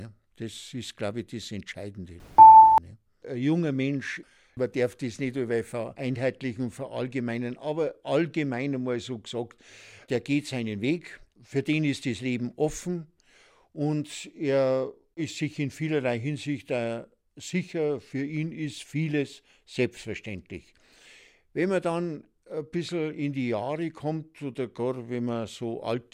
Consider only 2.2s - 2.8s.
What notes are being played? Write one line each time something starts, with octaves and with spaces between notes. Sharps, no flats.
A5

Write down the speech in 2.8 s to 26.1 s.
Ne. Ein junger Mensch, man darf das nicht vereinheitlichen und verallgemeinern, aber allgemein einmal so gesagt, der geht seinen Weg, für den ist das Leben offen und er ist sich in vielerlei Hinsicht sicher, für ihn ist vieles selbstverständlich. Wenn man dann ein bisschen in die Jahre kommt oder gar wenn man so alt